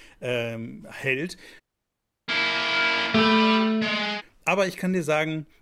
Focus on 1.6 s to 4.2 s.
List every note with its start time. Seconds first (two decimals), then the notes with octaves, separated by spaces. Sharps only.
2.29 A#3 E4
3.14 A3 G4 B5
3.82 G#3